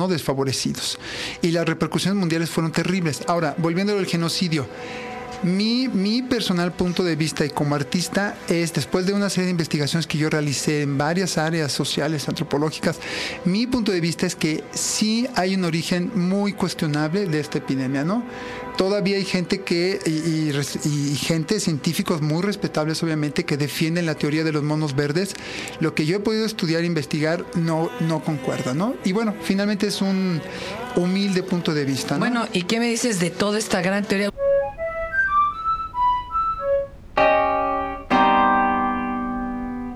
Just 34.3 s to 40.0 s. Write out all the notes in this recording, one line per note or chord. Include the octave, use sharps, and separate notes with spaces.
C#5
G#5
E5
G6
D6
E6
B5
E6
C#5
C#4 G4 D#5
G3 B3 C4 D#4 G4 C5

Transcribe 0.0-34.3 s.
¿no? Desfavorecidos. Y las repercusiones mundiales fueron terribles. Ahora, volviendo al genocidio. Mi, mi personal punto de vista y como artista es, después de una serie de investigaciones que yo realicé en varias áreas sociales, antropológicas, mi punto de vista es que sí hay un origen muy cuestionable de esta epidemia, ¿no? Todavía hay gente que, y, y, y gente, científicos muy respetables obviamente, que defienden la teoría de los monos verdes. Lo que yo he podido estudiar e investigar no, no concuerda, ¿no? Y bueno, finalmente es un humilde punto de vista. ¿no? Bueno, ¿y qué me dices de toda esta gran teoría?